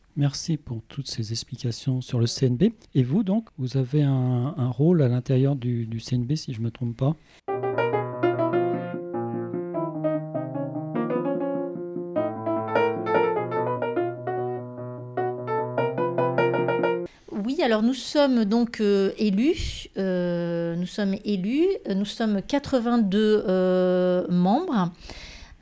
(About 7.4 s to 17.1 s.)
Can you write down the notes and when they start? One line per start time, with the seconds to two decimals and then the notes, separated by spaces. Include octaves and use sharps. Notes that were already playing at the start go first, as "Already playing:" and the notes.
7.48 G4
7.53 B2
7.63 G4
7.73 B2
7.78 A#4
7.93 B2 G#4
8.13 B2
8.23 F4
8.33 B2
8.39 E4
8.53 F3 F4
8.73 F3
8.94 F3
9.14 A#2
9.34 F3
9.53 F3
9.74 D#3 E4
9.94 D#3
10.04 D#4
10.14 D#3
10.34 C3 D#4
10.54 D#3 C#4
10.75 D#3
10.94 F3 A#3
11.10 B3
11.15 F3
11.25 C#4
11.35 F3
11.40 C#4
11.55 F3
11.75 F3
11.96 F3
12.16 A2 D#4
12.36 A2
12.46 E4
12.56 A2
12.68 A4
12.75 A2 A#4
12.96 F3
13.06 A4
13.14 F3 A#4
13.23 A4
13.36 B2 G#4
13.51 A4
13.56 B2
13.66 B4
13.76 B2
13.82 A#4
13.96 B2 F4
14.17 B2
14.27 F#4
14.37 B2
14.57 B2
14.77 B2
14.98 B2
15.17 B2 F#4
15.38 B2
15.47 A4
15.58 B2
15.77 C3 A#4
15.98 F3 B4
16.18 C3 B4
16.38 F3 A#4
16.54 A#4
16.58 F3
16.68 A#4
16.79 F3 A#4